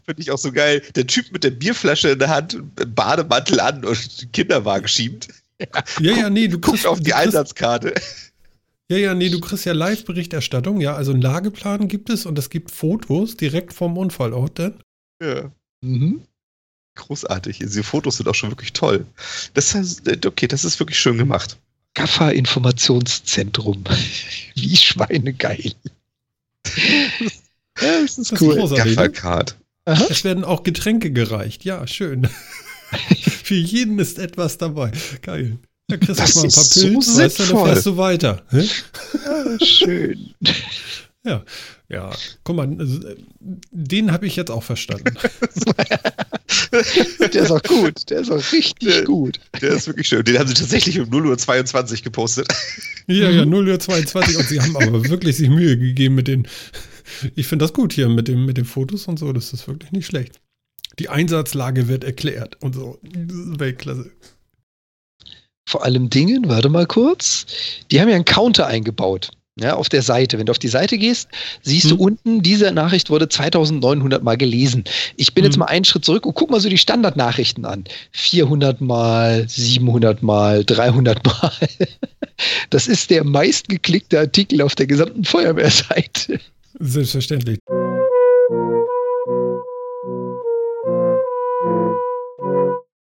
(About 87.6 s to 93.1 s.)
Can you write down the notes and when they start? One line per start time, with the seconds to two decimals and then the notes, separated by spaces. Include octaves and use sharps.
87.70 B2 F#3 C5
88.10 B4
88.49 A#2 F3 A#4
88.88 B4
89.27 B2 F#3 B4
89.66 B4
90.05 B2 F#3
90.44 A#4
90.84 A#2 F3 C5
91.23 B4
91.62 A2 F3
92.40 C#3 F#3 B4